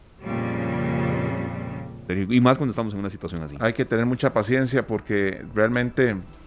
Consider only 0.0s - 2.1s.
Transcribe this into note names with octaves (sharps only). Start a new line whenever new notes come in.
F2 A#2 C#3 G3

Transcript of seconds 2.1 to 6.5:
Y más cuando estamos en una situación así. Hay que tener mucha paciencia porque realmente